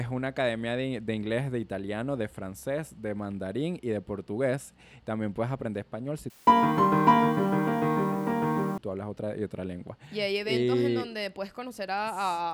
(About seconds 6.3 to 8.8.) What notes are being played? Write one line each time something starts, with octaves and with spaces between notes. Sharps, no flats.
A#3 B5
D#3
G3 C6
D#3
A#3 B5
D#3
G3
D#3
A#3
D#3
G3
D#3
A#3 A#5
D#3
G3